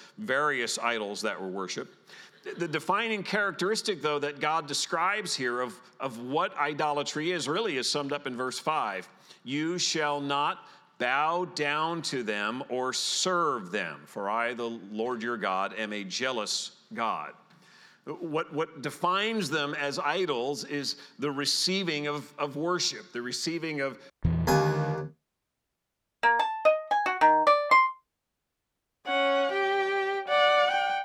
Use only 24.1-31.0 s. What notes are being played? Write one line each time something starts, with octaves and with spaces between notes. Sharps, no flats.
E2 A#2 E3
D#2 D3 G#3 G#5
A#3
A5
D#5
G#5
F#4
D#3
D5
C6
C#4 F#5
G4 G5
D5 F#5
G5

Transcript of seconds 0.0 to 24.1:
various idols that were worshiped. The defining characteristic, though, that God describes here of, of what idolatry is really is summed up in verse 5. You shall not bow down to them or serve them, for I, the Lord your God, am a jealous God. What, what defines them as idols is the receiving of, of worship, the receiving of